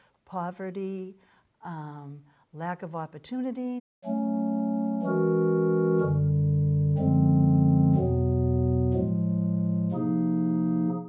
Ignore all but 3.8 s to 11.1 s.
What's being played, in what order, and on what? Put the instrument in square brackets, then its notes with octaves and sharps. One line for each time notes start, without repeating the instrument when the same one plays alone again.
[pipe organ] F#3 A3 C#4
E3 G#3 C#4 F#4 A#4
F#2 D3 G3
F#2 D3 F3 G#3 C4
E2 B2 F#3 B3
A2 F3 G#3
C3 F3 A#3 D#4 G#4